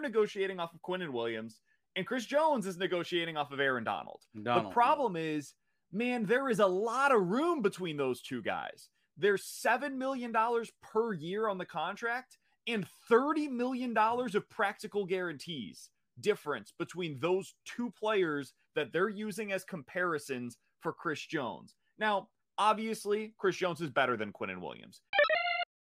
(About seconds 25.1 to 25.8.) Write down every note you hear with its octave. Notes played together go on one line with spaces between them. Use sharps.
G5
D5
E6
D#5
F5